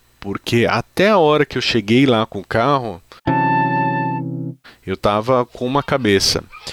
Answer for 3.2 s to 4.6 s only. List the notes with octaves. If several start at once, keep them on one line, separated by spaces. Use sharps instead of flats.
C3 E3 F#3 C#4 A5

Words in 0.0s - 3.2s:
porque até a hora que eu cheguei lá com o carro,